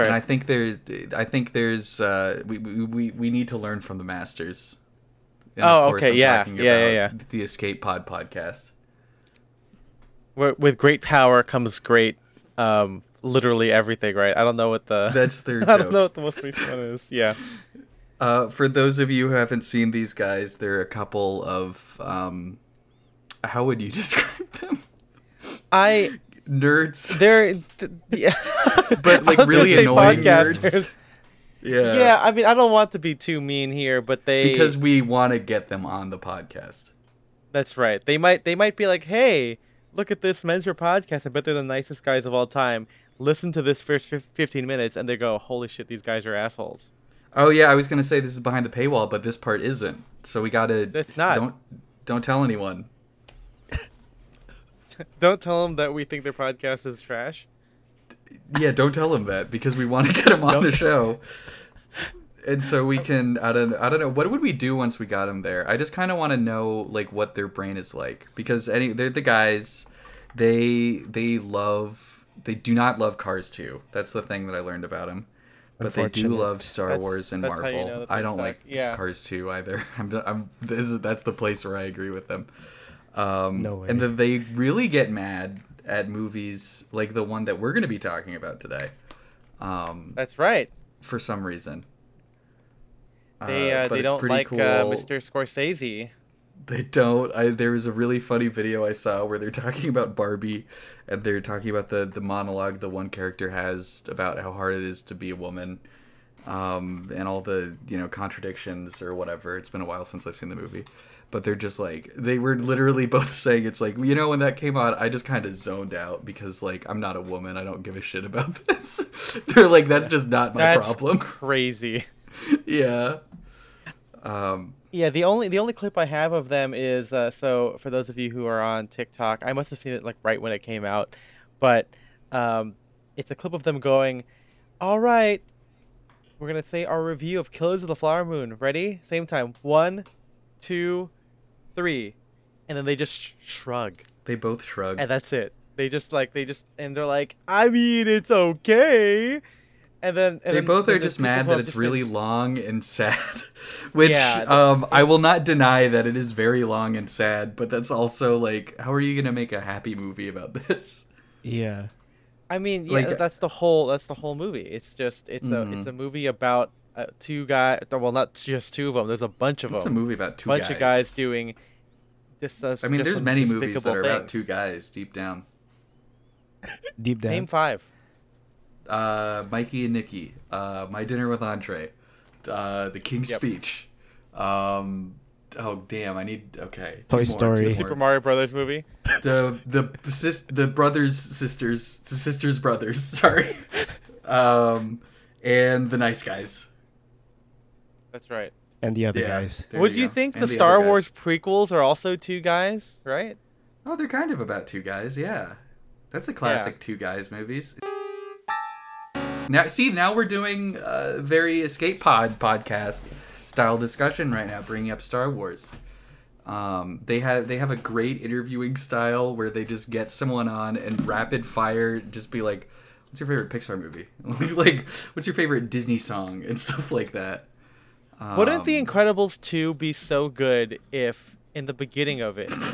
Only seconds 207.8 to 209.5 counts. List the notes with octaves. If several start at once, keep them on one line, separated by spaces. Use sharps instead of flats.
G4 G#4
G#5 A5 D6 E6 A6 A#6
D2 B2 C#4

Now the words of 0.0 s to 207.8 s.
And I think there's, I think there's, uh, we, we, we, need to learn from the masters. Oh, okay, I'm yeah, yeah, yeah, The Escape Pod podcast. Wi- With great power comes great, um, literally everything. Right? I don't know what the. That's their I don't know what the most recent one is. Yeah. Uh, for those of you who haven't seen these guys, they're a couple of, um, how would you describe them? I Nerds. they're th- yeah. But, like, I was gonna really annoying podcasters. Yeah. Yeah, I mean, I don't want to be too mean here, but they Because we want to get them on the podcast. That's right. They might they might be like, "Hey, look at this Mentor podcast. I bet they're the nicest guys of all time." Listen to this first 15 minutes and they go, "Holy shit, these guys are assholes." Oh yeah, I was gonna say this is behind the paywall, but this part isn't. So we gotta. It's not. Don't don't tell anyone. Don't tell them that we think their podcast is trash. Yeah, don't tell them that because we want to get them on the show. And so we can. I don't. I don't know. What would we do once we got them there? I just kind of want to know like what their brain is like because any they're the guys. They they love. They do not love Cars 2. That's the thing that I learned about them. But they do love Star That's- Wars and that's how you Marvel. know I don't suck. like Yeah. Cars 2 either. I'm, the, I'm this is that's the place where I agree with them. Um, No way. And then they really get mad at movies like the one that we're going to be talking about today. Um, That's right. for some reason. They Uh, uh, they don't like cool. uh, Mr. Scorsese. They don't. I there was a really funny video I saw where they're talking about Barbie, and they're talking about the the monologue the one character has about how hard it is to be a woman, um, and all the you know contradictions or whatever. It's been a while since I've seen the movie, but they're just like they were literally both saying it's like you know when that came out I just kind of zoned out because like I'm not a woman I don't give a shit about this. they're like that's just not my That's problem. crazy. yeah. Um. Yeah, the only the only clip I have of them is uh, so for those of you who are on TikTok, I must have seen it like right when it came out, but um, it's a clip of them going, "All right, we're gonna say our review of Killers of the Flower Moon. Ready? Same time. One, two, three, and then they just sh- shrug, They both shrug. and that's it. They just like they just and they're like, I mean, it's okay. And then and they then both are just mad that it's just really been- long and sad. Which Yeah, um, I will not deny that it is very long and sad, but that's also like, how are you gonna make a happy movie about this? yeah. I mean, yeah, Like- that's the whole that's the whole movie. It's just it's a it's Mhm. a movie about uh, two guys. Well, not just two of them. There's a bunch of them. It's a movie about two bunch guys. of guys doing. This, uh, I mean, there's many movies that despicable are about two guys deep down. Deep down. Name five. Uh, Mikey and Nicky, uh, My Dinner with Andre, uh, The King's Yep. Speech. Um, oh damn, I need okay. Toy more, Story. The The. Super Mario Brothers movie. the the sis, the brothers sisters the sisters brothers sorry um and the nice guys That's right. And the other yeah guys. Would you go. think And the other Star. Wars prequels are also two guys? Right. oh they're kind of about two guys yeah that's a classic two guys movies.